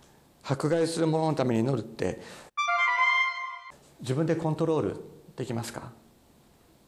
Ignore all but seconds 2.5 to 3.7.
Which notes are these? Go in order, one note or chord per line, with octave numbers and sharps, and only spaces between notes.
D6
F5
C6
B5
C6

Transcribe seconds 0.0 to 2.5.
迫害する者のために祈るって